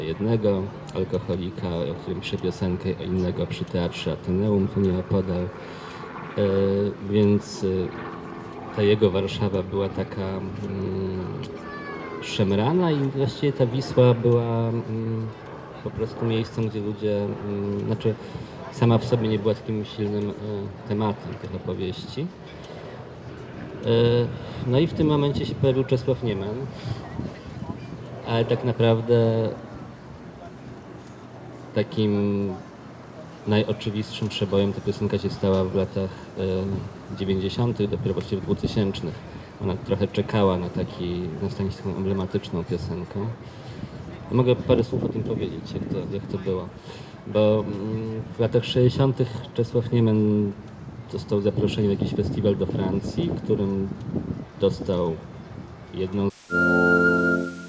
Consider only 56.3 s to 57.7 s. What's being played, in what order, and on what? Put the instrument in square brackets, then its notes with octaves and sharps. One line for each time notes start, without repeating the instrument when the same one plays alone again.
[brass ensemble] F2 A2 A3 [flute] F6